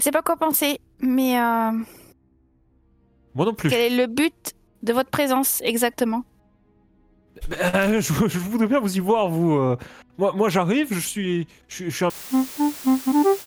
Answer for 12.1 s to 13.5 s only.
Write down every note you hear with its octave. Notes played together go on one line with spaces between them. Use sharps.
C4
D4
C4
C4
D4
G4